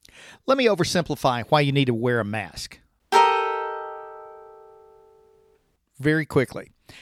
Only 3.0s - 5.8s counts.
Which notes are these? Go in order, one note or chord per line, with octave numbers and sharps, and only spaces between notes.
G4 A4 A#4 D#5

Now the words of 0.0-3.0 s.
Let me oversimplify why you need to wear a mask